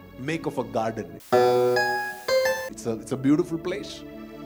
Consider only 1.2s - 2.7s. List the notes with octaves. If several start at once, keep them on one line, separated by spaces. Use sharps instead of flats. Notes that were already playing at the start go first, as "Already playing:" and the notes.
B2
G#5
C5
A5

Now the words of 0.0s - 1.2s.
make of a garden?